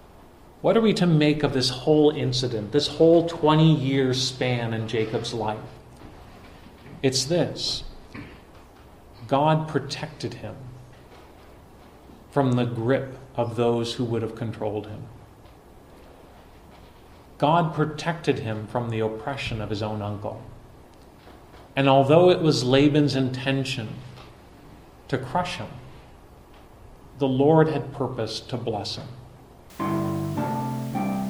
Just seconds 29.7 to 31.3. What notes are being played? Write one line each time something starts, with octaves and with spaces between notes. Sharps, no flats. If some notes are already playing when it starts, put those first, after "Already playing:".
G2 D3 G3 E4 C6
C3 A3 D4 A5
C2 C3 G3 D4 G5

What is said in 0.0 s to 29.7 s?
What are we to make of this whole incident, this whole 20 year span in Jacob's life? It's this God protected him from the grip of those who would have controlled him. God protected him from the oppression of his own uncle. And although it was Laban's intention to crush him. The Lord had purposed to bless him.